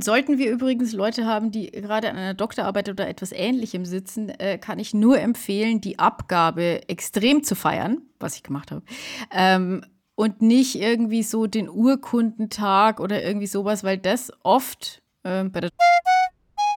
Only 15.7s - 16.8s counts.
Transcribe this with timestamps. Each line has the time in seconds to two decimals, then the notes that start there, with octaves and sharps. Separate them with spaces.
15.80 F5
16.06 F#5
16.58 G#5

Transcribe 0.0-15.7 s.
Sollten wir übrigens Leute haben, die gerade an einer Doktorarbeit oder etwas Ähnlichem sitzen, äh, kann ich nur empfehlen, die Abgabe extrem zu feiern, was ich gemacht habe. Ähm, und nicht irgendwie so den Urkundentag oder irgendwie sowas, weil das oft äh, bei der